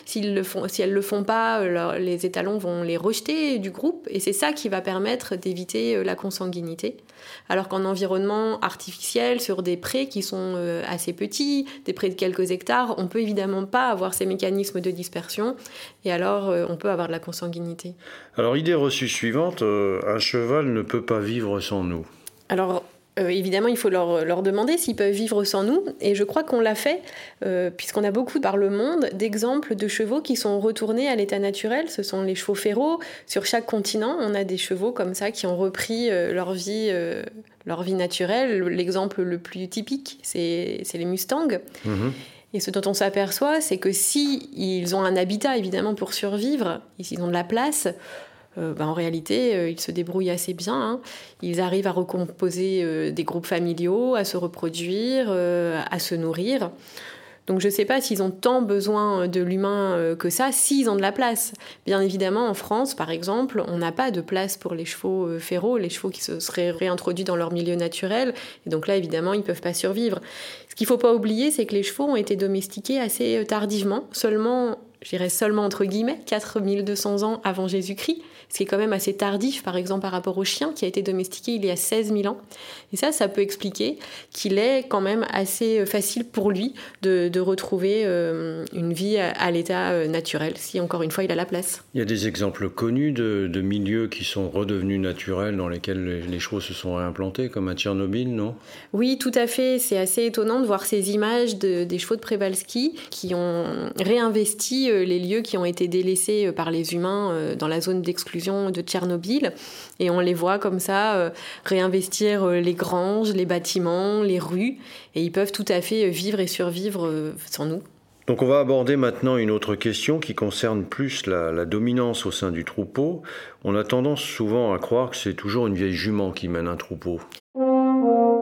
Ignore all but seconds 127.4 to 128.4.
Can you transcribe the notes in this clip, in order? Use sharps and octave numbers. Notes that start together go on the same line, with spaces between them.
C4
A#3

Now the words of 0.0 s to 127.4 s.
S'ils le font, si elles ne le font pas, euh, les étalons vont les rejeter du groupe et c'est ça qui va permettre d'éviter euh, la consanguinité. Alors qu'en environnement artificiel, sur des prés qui sont assez petits, des prés de quelques hectares, on peut évidemment pas avoir ces mécanismes de dispersion et alors on peut avoir de la consanguinité. Alors, idée reçue suivante, un cheval ne peut pas vivre sans nous. Alors, euh, évidemment, il faut leur, leur demander s'ils peuvent vivre sans nous. Et je crois qu'on l'a fait, euh, puisqu'on a beaucoup par le monde d'exemples de chevaux qui sont retournés à l'état naturel. Ce sont les chevaux férots. Sur chaque continent, on a des chevaux comme ça qui ont repris euh, leur vie. leur vie naturelle, l'exemple le plus typique, c'est les Mustangs. Mhm. Et ce dont on s'aperçoit, c'est que si ils ont un habitat évidemment pour survivre, et s'ils ont de la place, euh, bah, en réalité, euh, ils se débrouillent assez bien. hein. Ils arrivent à recomposer euh, des groupes familiaux, à se reproduire, à se nourrir. Donc je ne sais pas s'ils ont tant besoin de l'humain que ça, s'ils ont de la place. Bien évidemment, en France, par exemple, on n'a pas de place pour les chevaux férots, les chevaux qui se seraient réintroduits dans leur milieu naturel. Et donc là, évidemment, ils ne peuvent pas survivre. Ce qu'il ne faut pas oublier, c'est que les chevaux ont été domestiqués assez tardivement, seulement je dirais seulement entre guillemets, 4200 ans avant Jésus-Christ, ce qui est quand même assez tardif, par exemple, par rapport au chien qui a été domestiqué il y a 16 000 ans. Et ça, ça peut expliquer qu'il est quand même assez facile pour lui de, retrouver euh, une vie à, l'état euh, naturel, si encore une fois il a la place. Il y a des exemples connus de, milieux qui sont redevenus naturels, dans lesquels les, chevaux se sont réimplantés, comme à Tchernobyl, non? Oui, tout à fait. C'est assez étonnant de voir ces images des chevaux de Przewalski qui ont réinvesti euh, les lieux qui ont été délaissés par les humains dans la zone d'exclusion de Tchernobyl. Et on les voit comme ça réinvestir les granges, les bâtiments, les rues. Et ils peuvent tout à fait vivre et survivre sans nous. Donc on va aborder maintenant une autre question qui concerne plus la, dominance au sein du troupeau. On a tendance souvent à croire que c'est toujours une vieille jument qui mène un troupeau.